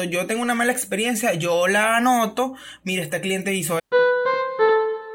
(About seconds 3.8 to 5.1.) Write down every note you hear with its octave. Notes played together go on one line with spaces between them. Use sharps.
B4
C5
A4